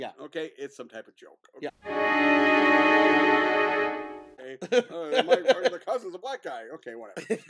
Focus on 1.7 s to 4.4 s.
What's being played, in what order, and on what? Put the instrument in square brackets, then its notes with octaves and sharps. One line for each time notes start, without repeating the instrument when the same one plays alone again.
[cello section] D4 D#4 F#4 G#4 A4 D#5